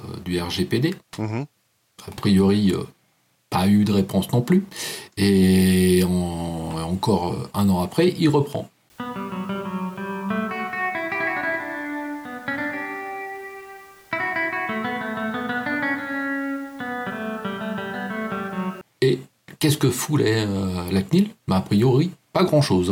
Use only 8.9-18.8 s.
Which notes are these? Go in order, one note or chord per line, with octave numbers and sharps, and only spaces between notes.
B3
G3
F#3
G3
F#3
G3
A3
F#4
F#4
E4
G4
E4
F#4
D4
E4
D4
B3
C#4
D4
G4
E4
F#4
E4
F#4
A3
B3
A3
A3
B3
B3
D4
C#4
C#4
B3
G3
A3
G3
A3
G3
B3
A3
G3
F#3